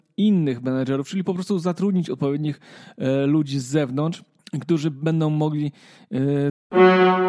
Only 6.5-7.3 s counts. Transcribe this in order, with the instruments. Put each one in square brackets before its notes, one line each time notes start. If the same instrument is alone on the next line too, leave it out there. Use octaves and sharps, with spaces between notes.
[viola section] F#3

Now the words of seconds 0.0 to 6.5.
innych menedżerów, czyli po prostu zatrudnić odpowiednich e, ludzi z zewnątrz, którzy będą mogli e,